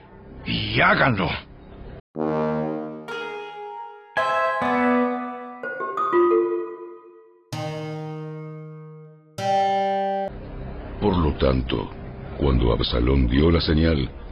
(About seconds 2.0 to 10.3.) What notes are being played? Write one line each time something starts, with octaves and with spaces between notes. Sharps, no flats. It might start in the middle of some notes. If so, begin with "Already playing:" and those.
D#2
G#4 A#4
C5 E5 G#5
B3 D5 E5
C5
G4
D#6
F4
A4
D#3
G3